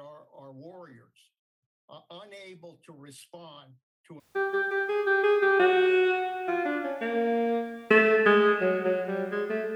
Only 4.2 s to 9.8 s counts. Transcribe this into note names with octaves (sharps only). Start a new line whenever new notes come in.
G4
G4
G4
G#4
G4
G#4
G4
F#4
F4
D4
C#4
A#3
A3
G#3
F#3
F#3
G3
G#3
A3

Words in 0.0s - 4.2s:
are are warriors, uh, unable to respond to